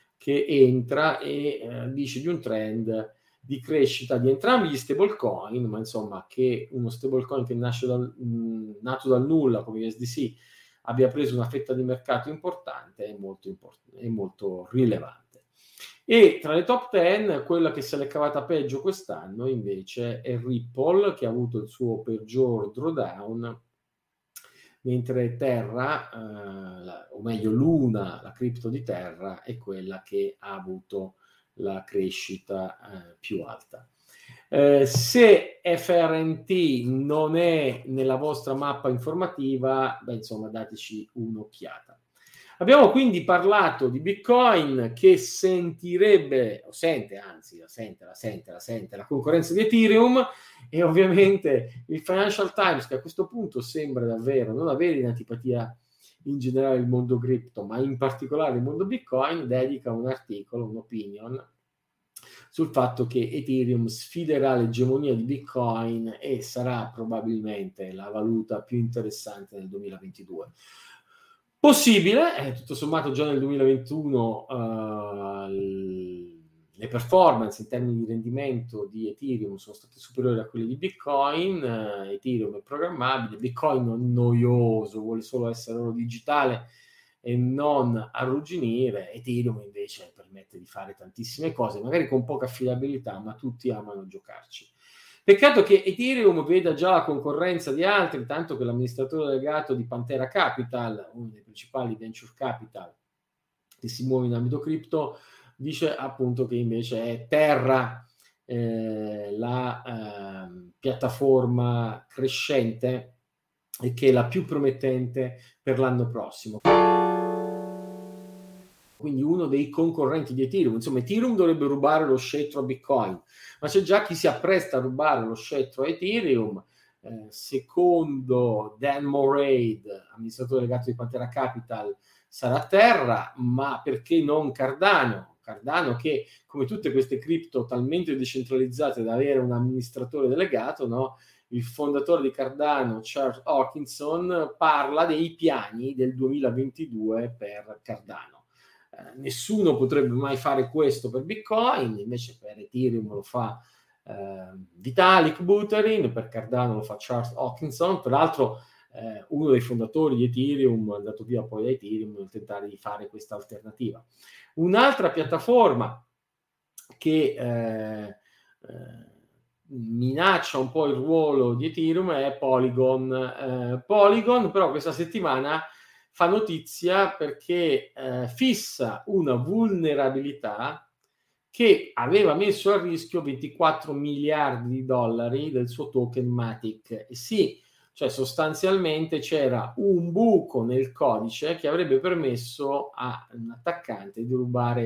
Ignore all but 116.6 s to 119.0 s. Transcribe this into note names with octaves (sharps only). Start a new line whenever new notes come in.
F#3 F4 G#4 A4 D5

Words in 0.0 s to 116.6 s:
che entra e eh, dice di un trend di crescita di entrambi gli stablecoin, ma insomma che uno stablecoin che nasce dal, mh, nato dal nulla come USDC abbia preso una fetta di mercato importante e molto, import- e molto rilevante. E tra le top 10, quella che se l'è cavata peggio quest'anno invece è Ripple, che ha avuto il suo peggior drawdown, mentre Terra, eh, la, o meglio Luna, la cripto di Terra, è quella che ha avuto la crescita eh, più alta. Eh, se FRNT non è nella vostra mappa informativa, beh, insomma, dateci un'occhiata. Abbiamo quindi parlato di Bitcoin che sentirebbe, o sente anzi, la sente, la sente, la sente, la concorrenza di Ethereum e ovviamente il Financial Times che a questo punto sembra davvero non avere in antipatia in generale il mondo cripto, ma in particolare il mondo Bitcoin, dedica un articolo, un'opinion sul fatto che Ethereum sfiderà l'egemonia di Bitcoin e sarà probabilmente la valuta più interessante nel 2022. Possibile, eh, tutto sommato già nel 2021 uh, eh, le performance in termini di rendimento di Ethereum sono state superiori a quelle di Bitcoin, uh, Ethereum è programmabile, Bitcoin è noioso, vuole solo essere oro digitale e non arrugginire. Ethereum invece permette di fare tantissime cose, magari con poca affidabilità, ma tutti amano giocarci. Peccato che Ethereum veda già la concorrenza di altri, tanto che l'amministratore delegato di Pantera Capital, uno dei principali venture capital che si muove in ambito cripto, dice appunto che invece è Terra eh, la eh, piattaforma crescente e che è la più promettente per l'anno prossimo.